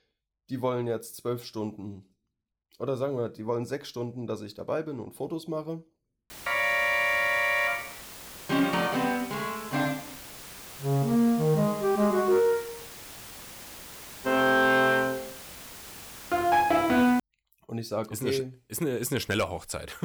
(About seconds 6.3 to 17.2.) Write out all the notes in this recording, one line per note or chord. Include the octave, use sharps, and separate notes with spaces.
C#5 D5 F5 A#5 B5
F3 G3 G#3 C4 C#4
F3 F#3 A3 D5 A#5
G3 B3 C4
G#3 A3
D3 C4 D4 F5
C#3
A#3
D#3
G#3
G4
G#3
F#4
A#4
C3 A3 C5
F4
G#5
E4
B3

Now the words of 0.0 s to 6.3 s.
die wollen jetzt zwölf Stunden oder sagen wir, die wollen sechs Stunden, dass ich dabei bin und Fotos mache.